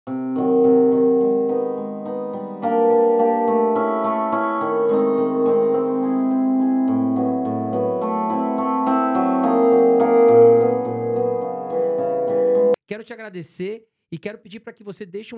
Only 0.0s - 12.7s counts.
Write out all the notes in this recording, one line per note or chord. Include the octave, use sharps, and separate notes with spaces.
C3
D#3 F#3
C3
D#3 F#3
G#3
B3 D#4
G#3
B3 D#4
G3
A#3 D4 G4
G3
A#3 D4 G4
A3
C#4 E4
A3
C#4 E4
D#3
G#3 C4 D#4
D#3
G#3 C4 D#4
C4
E4 G#4
C4
E4 G#4
A2
F#3 B3
A2
F#3 B3
A3
C4 E4
A3
C4 E4
F#3
A#3 D#4 G#4
F#3
A#3 D#4 G#4
A#2
F#3 B3
A#2
F#3 B3
C#3
E3 G3 B3
C#3
E3 G3 B3
G#3